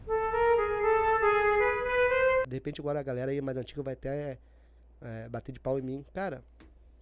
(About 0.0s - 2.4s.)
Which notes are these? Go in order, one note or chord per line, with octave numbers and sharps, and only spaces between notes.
A4
A#4
G#4
A4
G#4
B4
B4
C5